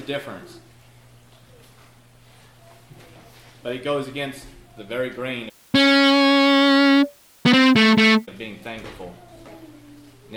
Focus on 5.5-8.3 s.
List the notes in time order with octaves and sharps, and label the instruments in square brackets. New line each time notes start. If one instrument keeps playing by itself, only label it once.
[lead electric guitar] C#4
B3
C4
A3
A3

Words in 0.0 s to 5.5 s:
a difference. But it goes against the very grain